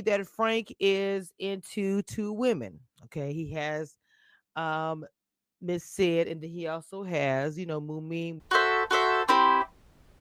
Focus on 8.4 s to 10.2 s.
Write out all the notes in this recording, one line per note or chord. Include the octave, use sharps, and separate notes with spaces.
F#4 A4 C5 E5
F#4 A4 C5 E5
C4 E4 G4 C5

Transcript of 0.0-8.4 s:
that Frank is into two women. Okay, he has um Miss Sid, and then he also has, you know, Mumin